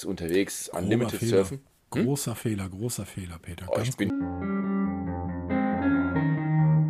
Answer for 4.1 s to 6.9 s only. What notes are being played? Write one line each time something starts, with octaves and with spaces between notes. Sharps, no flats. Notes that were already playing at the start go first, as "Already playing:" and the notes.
Already playing: C#4
F2
G3
G3
F2
F2
F2
G#3 C4
F2
C4
C#4
F2
D#3 A#4
D#3
D#2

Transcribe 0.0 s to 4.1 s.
unterwegs Unlimited Fehler. surfen. Hm? Großer Fehler, großer Fehler, Peter. Oh, ich bin